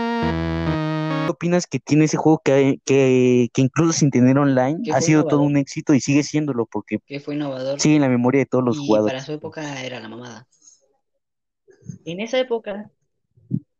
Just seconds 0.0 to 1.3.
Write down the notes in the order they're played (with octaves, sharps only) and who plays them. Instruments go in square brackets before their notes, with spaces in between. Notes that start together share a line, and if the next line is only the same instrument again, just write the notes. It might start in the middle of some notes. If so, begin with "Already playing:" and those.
Already playing: [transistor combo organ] A#3
E2
D#3
C#4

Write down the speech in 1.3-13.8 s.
opinas que tiene ese juego que, que, que incluso sin tener online ha sido todo un éxito y sigue siéndolo porque Que fue innovador. sigue en la memoria de todos los y jugadores? para su época era la mamada. En esa época